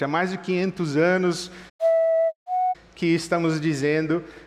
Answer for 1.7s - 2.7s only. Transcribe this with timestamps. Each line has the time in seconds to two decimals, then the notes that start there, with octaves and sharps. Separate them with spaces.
1.81 E5
2.48 F#5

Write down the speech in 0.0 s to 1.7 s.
Há mais de 500 anos